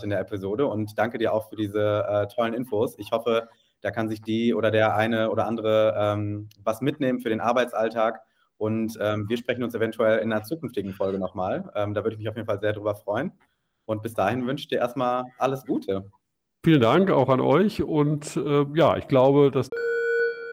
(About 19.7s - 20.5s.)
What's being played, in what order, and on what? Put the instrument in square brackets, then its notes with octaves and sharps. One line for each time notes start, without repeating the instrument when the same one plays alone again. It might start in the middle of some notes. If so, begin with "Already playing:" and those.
[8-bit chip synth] A#4 F#6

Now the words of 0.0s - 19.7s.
in der Episode und danke dir auch für diese äh, tollen Infos. Ich hoffe, da kann sich die oder der eine oder andere ähm, was mitnehmen für den Arbeitsalltag. Und ähm, wir sprechen uns eventuell in einer zukünftigen Folge nochmal. Ähm, da würde ich mich auf jeden Fall sehr drüber freuen. Und bis dahin wünsche ich dir erstmal alles Gute. Vielen Dank auch an euch und äh, ja, ich glaube, das